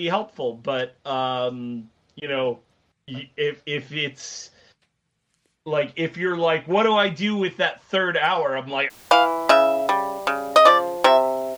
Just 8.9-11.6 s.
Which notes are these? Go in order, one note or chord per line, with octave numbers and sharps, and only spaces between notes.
E3 F5
C#3 E5
G3
C#3
D#5
F3 D5
C3 E5